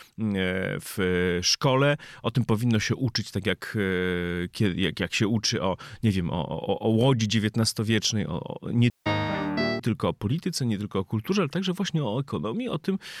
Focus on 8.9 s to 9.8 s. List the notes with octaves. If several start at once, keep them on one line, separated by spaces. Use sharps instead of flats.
D#2 G#2 D#4
G3 D4
A#2 G4 E5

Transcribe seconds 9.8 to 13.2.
tylko o polityce, nie tylko o kulturze, ale także właśnie o ekonomii, o tym,